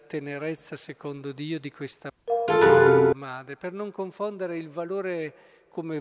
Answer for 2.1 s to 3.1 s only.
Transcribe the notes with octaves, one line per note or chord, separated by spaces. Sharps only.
A#4 F5
F4 G#4 A4
F#2 C3 G4 B4
C4 G4 F6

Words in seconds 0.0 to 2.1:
tenerezza secondo Dio di questa